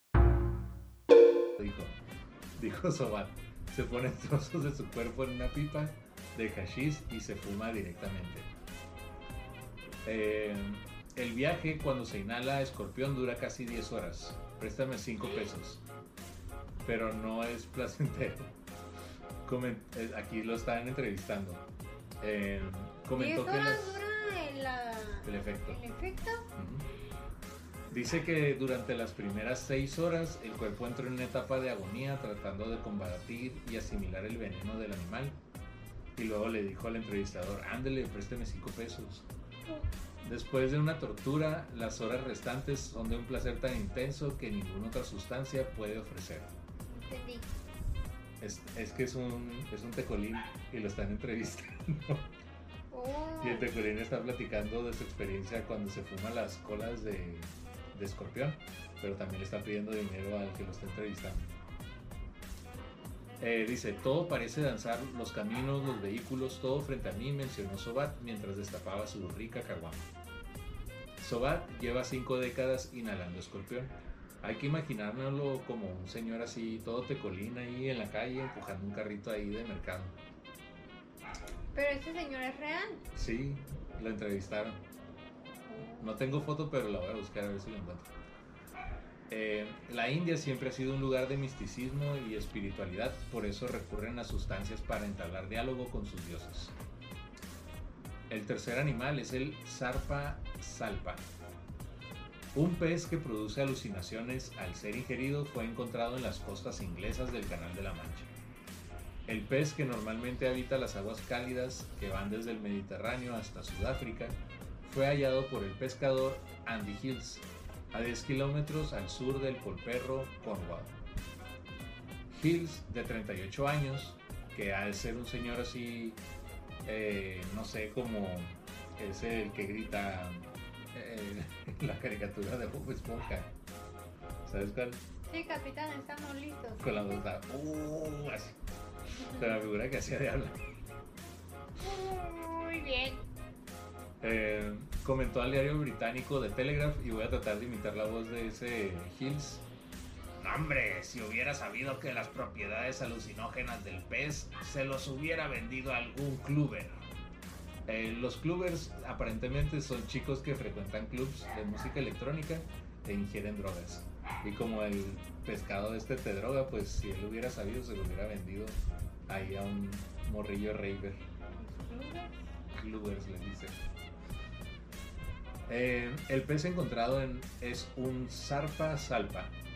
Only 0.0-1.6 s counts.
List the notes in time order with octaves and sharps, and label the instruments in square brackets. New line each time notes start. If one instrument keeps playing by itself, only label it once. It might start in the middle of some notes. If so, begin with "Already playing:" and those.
[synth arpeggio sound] B1 G2 A#2
D4 F4 A#4 B4